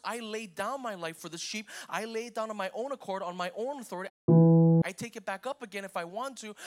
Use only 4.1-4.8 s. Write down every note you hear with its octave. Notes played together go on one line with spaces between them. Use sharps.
E3